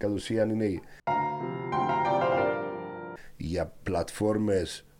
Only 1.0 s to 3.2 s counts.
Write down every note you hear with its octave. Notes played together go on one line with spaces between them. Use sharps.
D2 F5 A#5
C3 F3
D2 G5 C6
F5 A#5
C3 F3 D5 G5
C5 F5
F5
G2 A#4 D5
F3